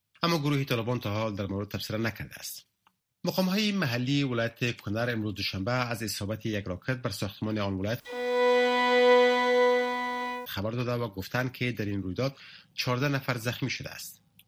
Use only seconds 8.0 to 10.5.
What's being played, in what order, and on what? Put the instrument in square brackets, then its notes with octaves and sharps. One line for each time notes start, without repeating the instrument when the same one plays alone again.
[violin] B3 B4